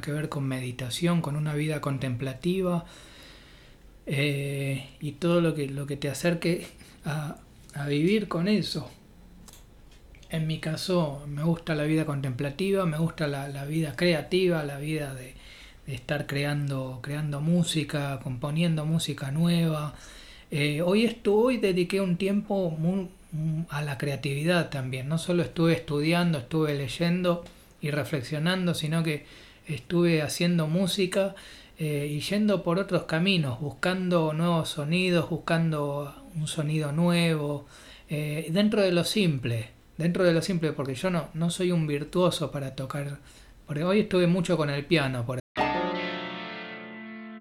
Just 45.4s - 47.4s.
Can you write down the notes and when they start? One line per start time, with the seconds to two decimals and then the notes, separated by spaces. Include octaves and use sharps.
45.57 C2 G#3 D4 D#5 F#5 A5 C7
45.74 F3 F#3 D4
45.95 A3 F4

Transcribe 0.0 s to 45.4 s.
que ver con meditación, con una vida contemplativa eh, y todo lo que, lo que te acerque a, vivir con eso. En mi caso me gusta la vida contemplativa, me gusta la, vida creativa, la vida de, estar creando, creando música, componiendo música nueva. Eh, hoy estoy, dediqué un tiempo muy, a la creatividad también. No solo estuve estudiando, estuve leyendo y reflexionando, sino que estuve haciendo música eh, y yendo por otros caminos, buscando nuevos sonidos, buscando un sonido nuevo, eh, dentro de lo simple, dentro de lo simple, porque yo no, no soy un virtuoso para tocar. Porque hoy estuve mucho con el piano, por